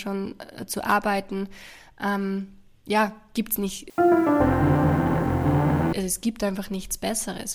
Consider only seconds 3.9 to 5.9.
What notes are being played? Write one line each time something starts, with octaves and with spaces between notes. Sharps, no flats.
F4
E4
D4
F1 C4
D3
E2
F1
F1
D3
E2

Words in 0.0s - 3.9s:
schon äh, zu arbeiten, ähm, ja, gibt's nicht,